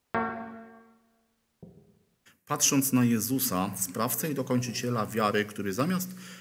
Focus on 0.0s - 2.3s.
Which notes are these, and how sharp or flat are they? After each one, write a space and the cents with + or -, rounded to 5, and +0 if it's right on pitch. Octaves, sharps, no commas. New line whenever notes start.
A#3 -45 C#4 +0 F#4 +0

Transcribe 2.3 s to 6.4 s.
Patrząc na Jezusa, sprawcę i dokończyciela wiary, który zamiast